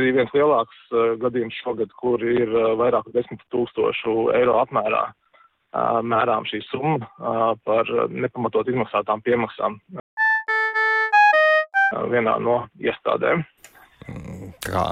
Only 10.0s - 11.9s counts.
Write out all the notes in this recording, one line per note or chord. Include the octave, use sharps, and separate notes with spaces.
A5
A4
A4
G#5
D#5
G5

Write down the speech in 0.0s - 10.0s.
arī viens lielāks gadījums šogad, kur ir vairāk 10 tūkstošu eiro apmērā mērām šī summa par nepamatot izmaksātām piemaksām